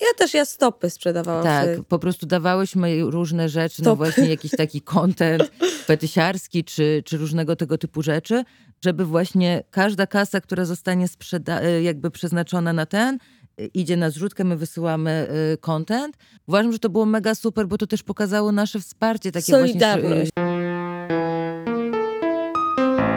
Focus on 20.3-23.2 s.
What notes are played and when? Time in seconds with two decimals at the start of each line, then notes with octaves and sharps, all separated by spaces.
20.37 F3
21.10 E3
21.67 A#3
21.93 A4
22.22 E4
22.55 D#6
22.78 C4
22.98 A1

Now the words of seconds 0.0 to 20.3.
Ja też, ja stopy sprzedawałam. Tak, po prostu dawałyśmy różne rzeczy, no no właśnie jakiś taki content fetysiarski, czy, czy różnego tego typu rzeczy, żeby właśnie każda kasa, która zostanie sprzeda- y, jakby przeznaczona na ten, idzie na zrzutkę, my wysyłamy content. Uważam, że to było mega super, bo to też pokazało nasze wsparcie, takie solidarność.